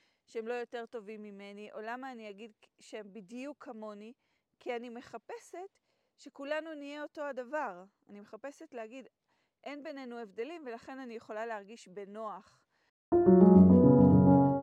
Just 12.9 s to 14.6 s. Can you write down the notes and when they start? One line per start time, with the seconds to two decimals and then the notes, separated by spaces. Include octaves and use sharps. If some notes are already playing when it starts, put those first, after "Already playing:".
13.12 F4
13.26 F#3
13.40 G#3
13.55 F#2
13.69 B3
13.83 C#3
13.98 F#2
14.12 C#3
14.26 C#4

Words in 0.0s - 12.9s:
שהם לא יותר טובים ממני, או למה אני אגיד שהם בדיוק כמוני? כי אני מחפשת שכולנו נהיה אותו הדבר. אני מחפשת להגיד, אין בינינו הבדלים, ולכן אני יכולה להרגיש בנוח